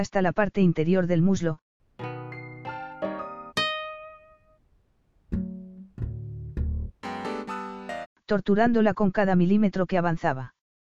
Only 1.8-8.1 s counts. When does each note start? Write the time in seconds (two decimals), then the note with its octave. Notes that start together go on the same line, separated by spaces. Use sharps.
1.99 B2 D#3 B3
2.32 C7
2.65 C4 G5 A5 F6
3.02 G3 A#3 D#4 C#5 D#5
3.19 D#6
3.57 D#5
5.32 F#3 A3
5.98 D2 A2
6.57 D1
7.03 F#2 G#3 B3 G5
7.25 G#3 A3 B3 D4 G4 A4
7.47 G3 B3 A5 D#6 E6 F#6
7.89 E2 D5 D#5 F5 A#6